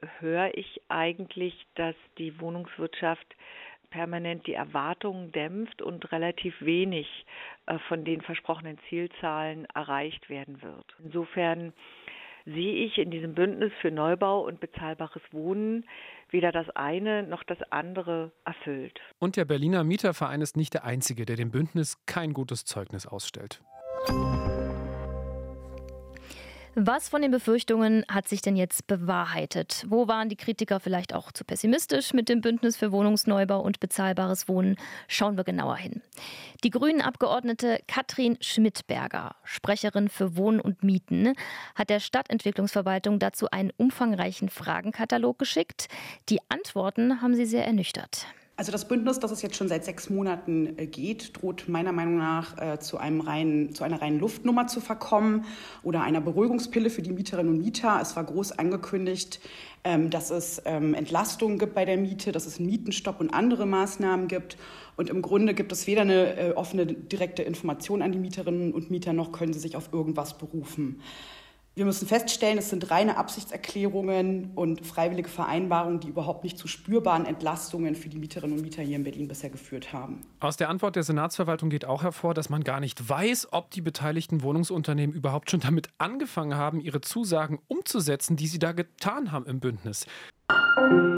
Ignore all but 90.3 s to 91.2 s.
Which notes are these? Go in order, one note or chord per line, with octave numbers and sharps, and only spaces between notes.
F6
C4
F3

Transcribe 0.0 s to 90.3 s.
höre ich eigentlich, dass die Wohnungswirtschaft permanent die Erwartungen dämpft und relativ wenig äh, von den versprochenen Zielzahlen erreicht werden wird. Insofern sehe ich in diesem Bündnis für Neubau und bezahlbares Wohnen weder das eine noch das andere erfüllt. Und der Berliner Mieterverein ist nicht der einzige, der dem Bündnis kein gutes Zeugnis ausstellt. Was von den Befürchtungen hat sich denn jetzt bewahrheitet? Wo waren die Kritiker vielleicht auch zu pessimistisch mit dem Bündnis für Wohnungsneubau und bezahlbares Wohnen? Schauen wir genauer hin. Die Grünen-Abgeordnete Katrin Schmidberger, Sprecherin für Wohnen und Mieten, hat der Stadtentwicklungsverwaltung dazu einen umfangreichen Fragenkatalog geschickt. Die Antworten haben sie sehr ernüchtert. Also das Bündnis, das es jetzt schon seit sechs Monaten äh, geht, droht meiner Meinung nach äh, zu, einem reinen, zu einer reinen Luftnummer zu verkommen oder einer Beruhigungspille für die Mieterinnen und Mieter. Es war groß angekündigt, ähm, dass es ähm, Entlastungen gibt bei der Miete, dass es einen Mietenstopp und andere Maßnahmen gibt. Und im Grunde gibt es weder eine äh, offene direkte Information an die Mieterinnen und Mieter, noch können sie sich auf irgendwas berufen. Wir müssen feststellen, es sind reine Absichtserklärungen und freiwillige Vereinbarungen, die überhaupt nicht zu spürbaren Entlastungen für die Mieterinnen und Mieter hier in Berlin bisher geführt haben. Aus der Antwort der Senatsverwaltung geht auch hervor, dass man gar nicht weiß, ob die beteiligten Wohnungsunternehmen überhaupt schon damit angefangen haben, ihre Zusagen umzusetzen, die sie da getan haben im Bündnis.